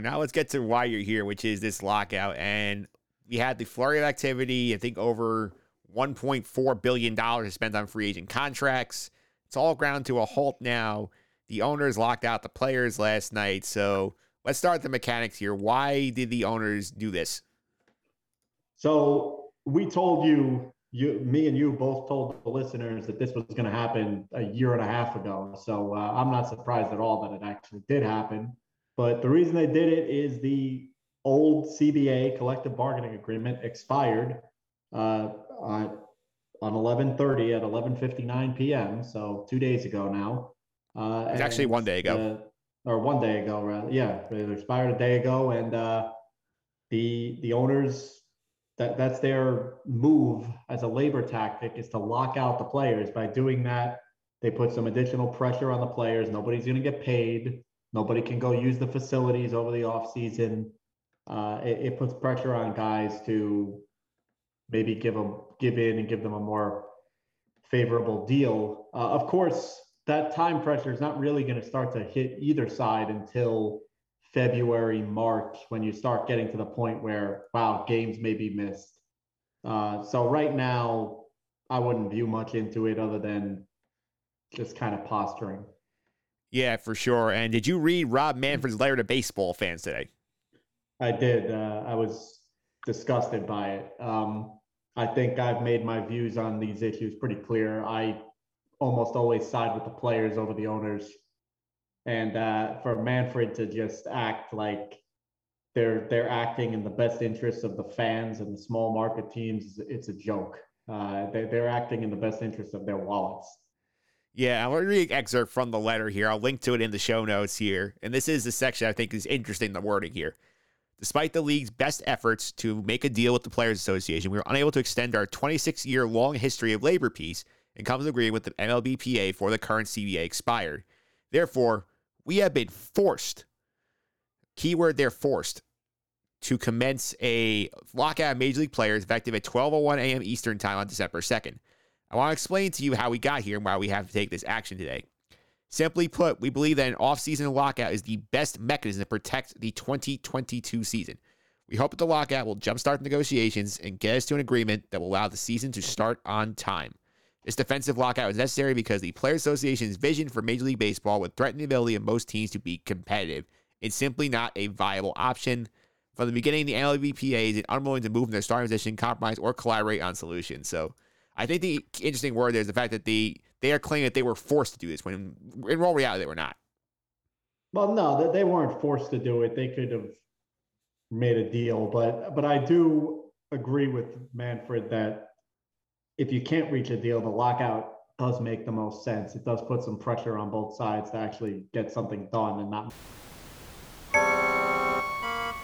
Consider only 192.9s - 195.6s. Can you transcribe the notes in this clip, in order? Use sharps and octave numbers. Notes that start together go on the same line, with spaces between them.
E2 G3 C4 D5 A5 C#6 G#6 C#7
A#3 B5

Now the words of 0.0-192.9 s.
Now let's get to why you're here, which is this lockout. And we had the flurry of activity. I think over 1.4 billion dollars spent on free agent contracts. It's all ground to a halt now. The owners locked out the players last night. So let's start the mechanics here. Why did the owners do this? So we told you, you, me and you both told the listeners that this was going to happen a year and a half ago. So uh, I'm not surprised at all that it actually did happen. But the reason they did it is the old CBA collective bargaining agreement expired uh, on, on 11:30 at 11:59 p.m. So two days ago now. Uh, It's actually one day ago. uh, or one day ago, rather. Yeah, it expired a day ago, and uh, the the owners that that's their move as a labor tactic is to lock out the players. By doing that, they put some additional pressure on the players. Nobody's going to get paid. Nobody can go use the facilities over the off season. Uh, it, it puts pressure on guys to maybe give them give in and give them a more favorable deal. Uh, of course, that time pressure is not really going to start to hit either side until February, March, when you start getting to the point where wow, games may be missed. Uh, so right now, I wouldn't view much into it other than just kind of posturing. Yeah, for sure. And did you read Rob Manfred's letter to baseball fans today? I did. Uh, I was disgusted by it. Um, I think I've made my views on these issues pretty clear. I almost always side with the players over the owners. And uh, for Manfred to just act like they're they're acting in the best interests of the fans and the small market teams, it's a joke. Uh, they, they're acting in the best interest of their wallets. Yeah, to read an excerpt from the letter here. I'll link to it in the show notes here. And this is the section I think is interesting, the wording here. Despite the league's best efforts to make a deal with the Players Association, we were unable to extend our 26 year long history of labor peace and come to agreement with the MLBPA for the current CBA expired. Therefore, we have been forced, keyword there, forced, to commence a lockout of Major League players effective at 12.01 a.m. Eastern Time on December 2nd. I want to explain to you how we got here and why we have to take this action today. Simply put, we believe that an off-season lockout is the best mechanism to protect the 2022 season. We hope that the lockout will jumpstart negotiations and get us to an agreement that will allow the season to start on time. This defensive lockout is necessary because the Players Association's vision for Major League Baseball would threaten the ability of most teams to be competitive. It's simply not a viable option. From the beginning, the MLBPA is unwilling to move in their starting position, compromise, or collaborate on solutions. So I think the interesting word there is the fact that the they are claiming that they were forced to do this when in real reality they were not. Well, no, they weren't forced to do it. They could have made a deal, but but I do agree with Manfred that if you can't reach a deal, the lockout does make the most sense. It does put some pressure on both sides to actually get something done and not